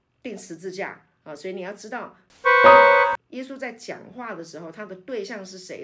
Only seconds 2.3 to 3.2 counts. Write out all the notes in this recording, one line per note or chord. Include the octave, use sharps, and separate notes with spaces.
B4 C5 C#6
C#5 A#5 D#6